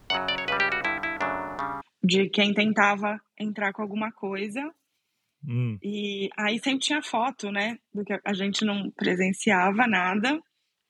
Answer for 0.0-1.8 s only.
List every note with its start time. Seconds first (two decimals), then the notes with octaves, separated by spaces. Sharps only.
0.10 F#2 C#3 F#3 F#5
0.28 D5
0.38 C#5
0.48 C#2 C#3 G3 B4
0.60 G4
0.72 F#4
0.84 G2 D3 G3 E4
1.03 E4
1.20 F#2 C#3 F#3 A3 D4
1.59 C#3 G3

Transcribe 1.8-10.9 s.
de quem tentava entrar com alguma coisa Hum. E aí sempre tinha foto, né? Do que a gente não presenciava nada,